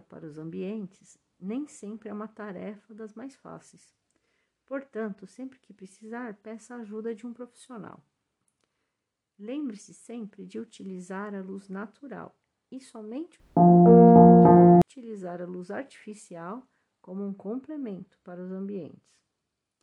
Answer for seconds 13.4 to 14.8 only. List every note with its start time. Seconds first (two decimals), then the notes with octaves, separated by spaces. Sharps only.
13.57 F3
13.86 A#3
14.16 F3
14.45 F3